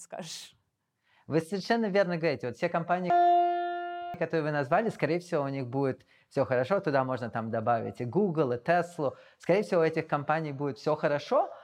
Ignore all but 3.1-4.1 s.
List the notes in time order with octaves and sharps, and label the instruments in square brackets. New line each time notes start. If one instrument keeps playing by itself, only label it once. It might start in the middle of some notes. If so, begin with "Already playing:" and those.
Already playing: [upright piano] F4